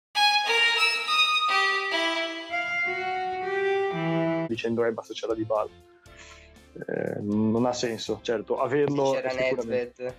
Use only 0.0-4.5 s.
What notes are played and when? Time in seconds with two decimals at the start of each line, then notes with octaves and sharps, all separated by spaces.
0.15 G#5
0.46 A#4
0.77 E6
1.08 D#6
1.48 G4
1.91 E4
2.51 F5
2.86 F#4
3.44 G4
3.95 E3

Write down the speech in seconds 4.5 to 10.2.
dicendo eh basta c'era di Ball. Eh, non ha senso, certo, averlo... Se c'era Nedved.